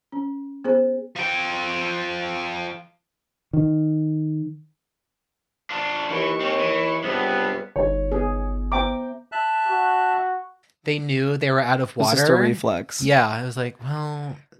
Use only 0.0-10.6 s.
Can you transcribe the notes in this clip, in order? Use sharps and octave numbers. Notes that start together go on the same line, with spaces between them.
C#4
B3 G#4 C5
F3 G5
D#3
D4 F4
D#2 E3 C#6
C4 C#5
E3
C#2 G2 C3 B3
G1 D3 G3 D#4 C#5
B3 G#4
B3 C5 E5 G5 A#5 D6
E5 A5 F#6
F#4